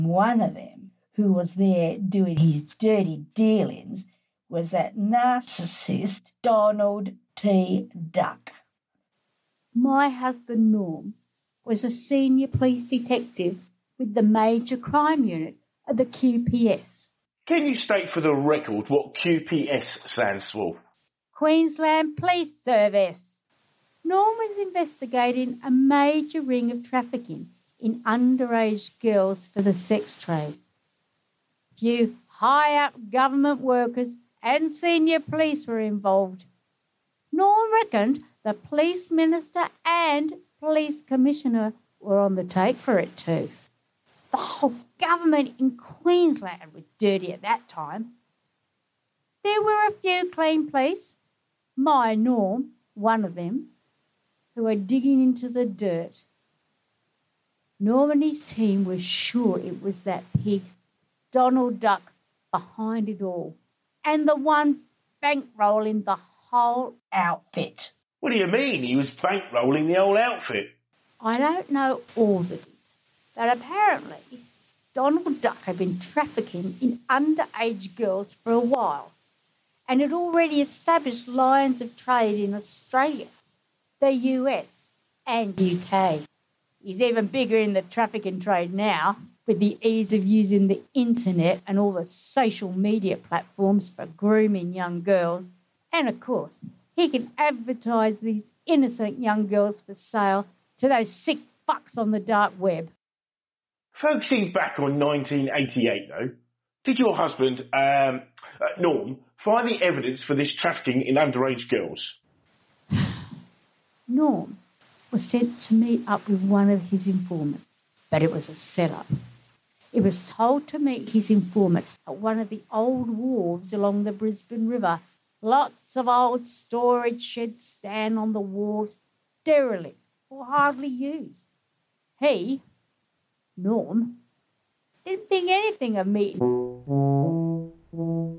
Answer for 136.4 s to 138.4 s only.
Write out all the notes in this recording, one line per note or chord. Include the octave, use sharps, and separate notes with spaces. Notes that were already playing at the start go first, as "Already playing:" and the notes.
Already playing: B2
C#3
E3
E3